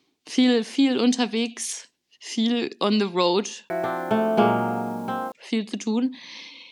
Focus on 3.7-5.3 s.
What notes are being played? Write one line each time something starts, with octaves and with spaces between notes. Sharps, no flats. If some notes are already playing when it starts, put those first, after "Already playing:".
Already playing: F3 E4 F#4
C4 D4
A3
A#2 F#3 G#3 A#3
C4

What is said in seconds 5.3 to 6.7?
Viel zu tun.